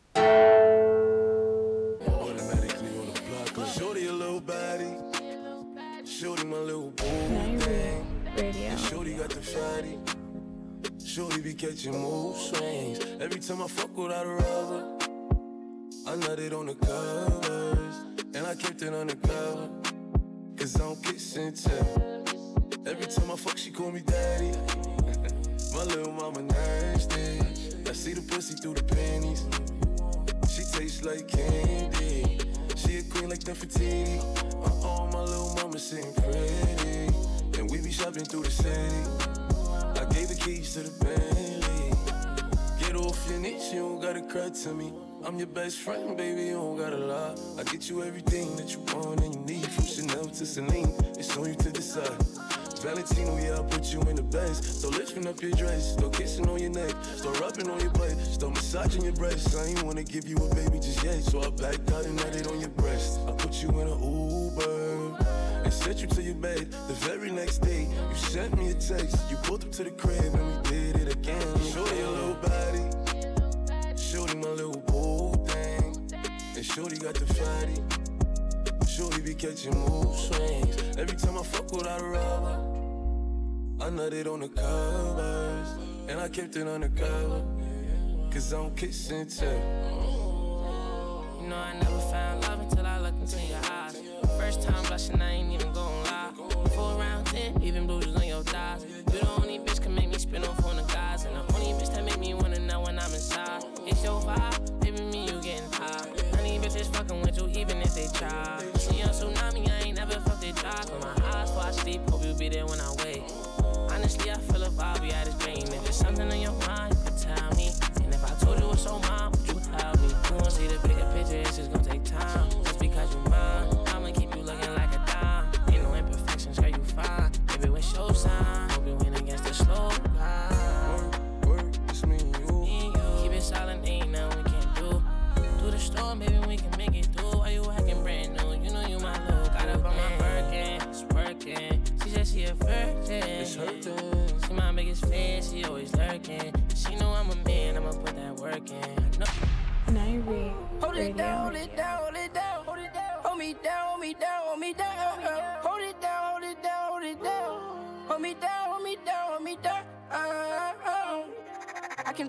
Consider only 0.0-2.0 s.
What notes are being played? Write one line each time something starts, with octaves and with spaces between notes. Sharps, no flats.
F#2 A2 A3 G5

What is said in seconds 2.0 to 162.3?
Automatically on the block. Cause shorty a little body, shorty my little boo. Shorty got the fatty. Shorty be catching mood swings. Every time I fuck without a rubber, I nutted on the covers. And I kept it undercover. Cause I don't kiss and tell. Every time I fuck, she call me daddy. My little mama nasty. I see the pussy through the panties. She tastes like candy. She a queen like Nefertiti. Uh-oh, my little mama sitting pretty. And we be shopping through the city. Keys to the Bentley. Get off your knees, you don't gotta cry to me. I'm your best friend, baby, you don't gotta lie. I get you everything that you want and you need. From Chanel to Celine, it's on you to decide. Valentino, yeah, I put you in the best. So lifting up your dress, start kissing on your neck, start rubbing on your butt, start massaging your breasts. I ain't wanna give you a baby just yet, so I backed out and nutted on your breast. I put you in an Uber sent you to your bed. The very next day, you sent me a text. You pulled up to the crib and we did it again. Show your little body, shorty my little boo thing, and shorty got the fatty. Shorty be catching mood swings. Every time I fuck without a rubber, I nutted on the covers, and I kept it undercover. Cause I don't kiss and tell. You know I never found love until I looked into your eyes. First time blushing, I ain't even even bruises on your thighs. You the only bitch can make me spin off on the guys, and the only bitch that make me wanna know when I'm inside. It's your vibe, baby, me you getting high. Honey bitches fucking with you even if they try. See on tsunami, I ain't never felt it dry. Close my eyes before I sleep, hope you be there when I wake. Honestly, I feel a vibe, we at this brain. If there's something on your mind, you can tell me. And if I told you it's so mine, would you help me? You won't see the bigger picture, it's just gonna take time.